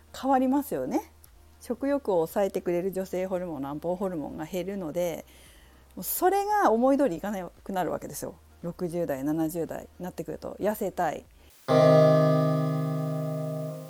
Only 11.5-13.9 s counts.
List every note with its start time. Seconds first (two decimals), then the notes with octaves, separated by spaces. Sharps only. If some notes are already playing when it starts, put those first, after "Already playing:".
11.69 C3 D#3